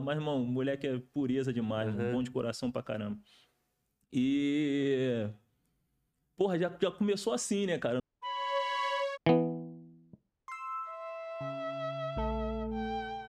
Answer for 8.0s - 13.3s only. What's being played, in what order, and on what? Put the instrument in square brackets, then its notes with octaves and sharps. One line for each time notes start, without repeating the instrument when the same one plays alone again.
[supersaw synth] C#5 [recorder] B5
[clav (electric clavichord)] E3 B3
[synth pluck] C6 E6
[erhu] E5
[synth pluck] C#3
A#1 A3 A4
[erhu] G5